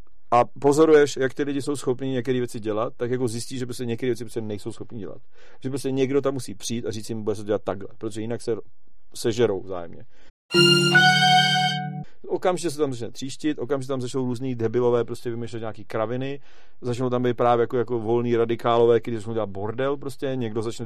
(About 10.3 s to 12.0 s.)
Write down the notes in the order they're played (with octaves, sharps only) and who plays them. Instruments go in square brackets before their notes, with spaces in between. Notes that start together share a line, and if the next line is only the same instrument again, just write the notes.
[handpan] D3 D#3 F#3 [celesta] F4 [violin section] F6
[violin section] F#5 G6 [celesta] F#6